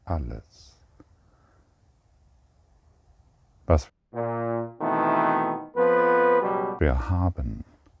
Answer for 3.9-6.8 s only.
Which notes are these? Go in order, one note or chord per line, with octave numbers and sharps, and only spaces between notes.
A#2
B2 D#3 E3 A3 B3 C4
F2 F3 B3 B4
C#2 B2 F#3 G3